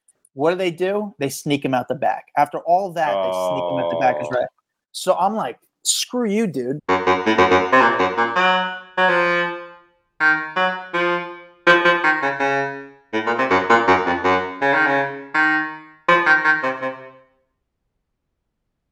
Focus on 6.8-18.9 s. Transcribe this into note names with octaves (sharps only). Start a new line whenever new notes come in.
F#2
F#2
A2
F#2
F#2
C3
A#2
F#2
A#2
F#3
F#3
F3
D#3
F#3
F3
F3
F3
D#3
C#3
C#3
A2
A#2
C3
F#2
A#2
F#2
F2
F#2
C#3
D#3
C#3
D#3
F3
D#3
D#3
C3
C3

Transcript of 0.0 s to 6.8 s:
What do they do? They sneak him out the back. After all that, they sneak him out the back. Oh. right. So I'm like, screw you, dude.